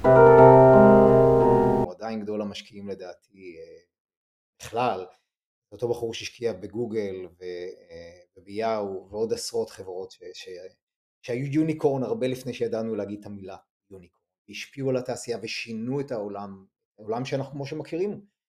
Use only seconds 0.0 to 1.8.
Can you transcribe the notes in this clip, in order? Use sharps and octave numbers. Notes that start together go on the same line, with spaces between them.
C3 B4
A#4
A4
C3 A#4
G#3
C3
B2 A#4